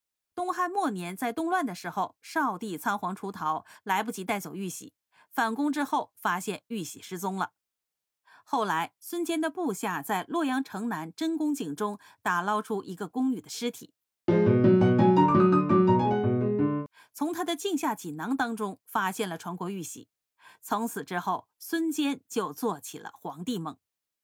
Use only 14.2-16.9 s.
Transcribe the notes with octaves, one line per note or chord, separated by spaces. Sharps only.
F3 G#3
B2
F#3
B2 F#5
F#3 G#5
D3 A#5
D6
F#3
D#6
D3 D#6
F#3 D6
B2 A#5
G#5
G#3
F#5
B2
G#3
D3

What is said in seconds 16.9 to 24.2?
从她的颈下锦囊当中发现了传国玉玺。从此之后，孙坚就做起了皇帝梦。